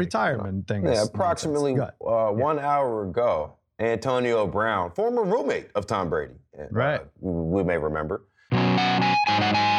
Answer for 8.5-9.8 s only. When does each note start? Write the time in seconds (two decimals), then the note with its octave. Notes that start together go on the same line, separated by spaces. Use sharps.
8.52 B2 F#3 C#4
8.78 F#5
9.02 G#5
9.27 G#2 F#3 D#4 G#5
9.41 F#5
9.54 G#5